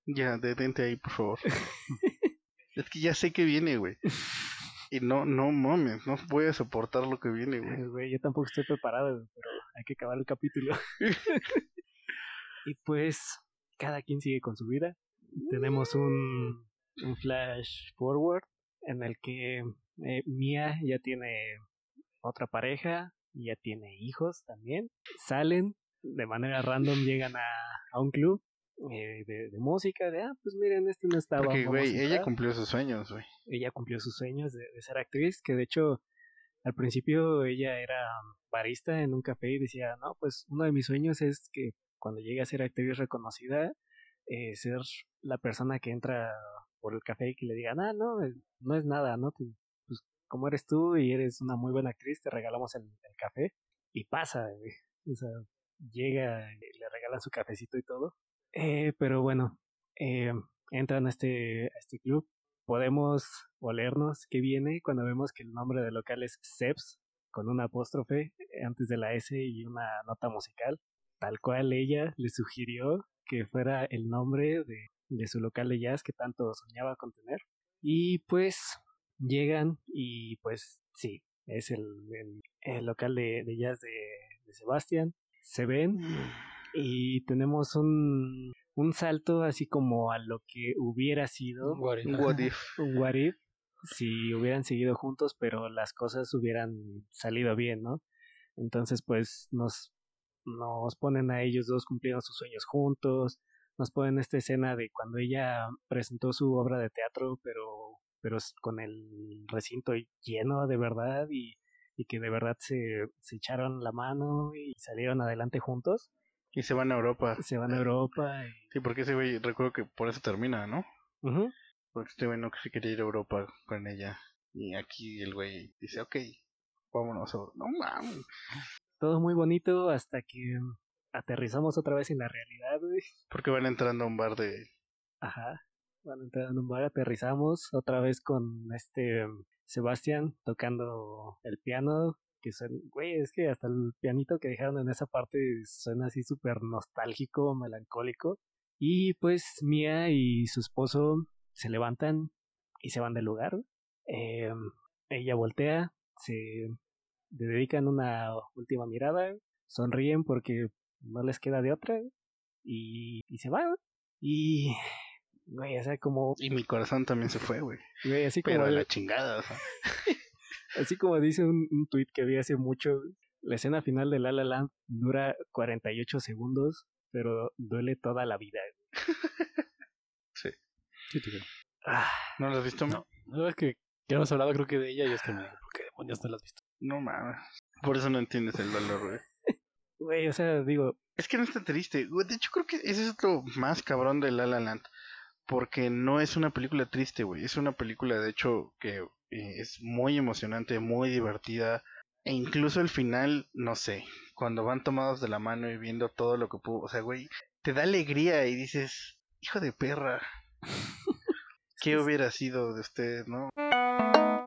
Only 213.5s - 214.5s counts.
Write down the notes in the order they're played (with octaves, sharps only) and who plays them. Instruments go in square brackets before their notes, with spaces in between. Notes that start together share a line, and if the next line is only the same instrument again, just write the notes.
[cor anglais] D4
[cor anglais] B3 [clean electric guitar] F#5
[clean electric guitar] A3
[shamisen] D#4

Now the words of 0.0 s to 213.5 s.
Ya, detente ahí, por favor. es que ya sé que viene, güey. Y no, no mames, no voy a soportar lo que viene, güey. Eh, güey, yo tampoco estoy preparado, pero hay que acabar el capítulo. y pues cada quien sigue con su vida. Tenemos un, un flash forward en el que eh, Mia ya tiene otra pareja, ya tiene hijos también. Salen de manera random, llegan a, a un club eh, de, de música, de, ah, pues miren, este no estaba. Porque, güey, ella cumplió sus sueños, güey. ella cumplió sus sueños de, de ser actriz, que de hecho al principio ella era barista en un café y decía, no, pues uno de mis sueños es que cuando llegue a ser actriz reconocida, eh, ser la persona que entra por el café y que le digan, ah, no, eh, no es nada, ¿no? Te- pues como eres tú y eres una muy buena actriz, te regalamos el, el café y pasa, güey. o sea, llega y le regalan su cafecito y todo. Eh, pero bueno, eh, entran a este, a este club podemos olernos que viene cuando vemos que el nombre del local es Seps, con una apóstrofe antes de la S y una nota musical, tal cual ella le sugirió que fuera el nombre de, su local de jazz que tanto soñaba con tener. Y pues llegan y pues sí, es el, local de, jazz de, de Sebastián. Se ven y tenemos un, un salto así como a lo que hubiera sido What if? Un what if. un what if si hubieran seguido juntos, pero las cosas hubieran salido bien, ¿no? Entonces, pues nos, nos ponen a ellos dos cumpliendo sus sueños juntos, nos ponen esta escena de cuando ella presentó su obra de teatro, pero, pero con el recinto lleno de verdad y, y que de verdad se, se echaron la mano y salieron adelante juntos. Y se van a Europa. Se van a Europa y... Sí, porque ese güey, recuerdo que por eso termina, ¿no? Ujú. Porque este güey no se quería ir a Europa con ella. Y aquí el güey dice, ok, vámonos. a- No mames. Todo muy bonito hasta que aterrizamos otra vez en la realidad, güey. Porque van entrando a un bar de... Ajá. Bueno, entrando en un bar, aterrizamos otra vez con este Sebastián tocando el piano. Que suena, güey, es que hasta el pianito que dejaron en esa parte suena así súper nostálgico, melancólico. Y pues Mia y su esposo se levantan y se van del lugar. Eh, ella voltea, se le dedican una última mirada, sonríen porque no les queda de otra y, y se van. Y, güey, o sea, como, Y mi corazón también se fue, güey. güey, así como, Pero a la chingada, o sea. así como dice un, un tweet que vi hace mucho, la escena final de La La Land dura 48 segundos, pero duele toda la vida. Sí. Sí, te creo. Ah, ¿No lo has visto? No. La verdad es que ya hemos hablado creo que de ella y es que me digo, ¿por qué demonios no la has visto? No mames. Por eso no entiendes el dolor, güey. güey, o sea, digo, Es que no está triste. Güey, De hecho, creo que ese es lo más cabrón de La La Land. Porque no es una película triste, güey. Es una película, de hecho, que eh, es muy emocionante, muy divertida. E incluso el final, no sé, cuando van tomados de la mano y viendo todo lo que pudo. O sea, güey, te da alegría y dices, hijo de perra. ¿Qué hubiera sido de usted, no?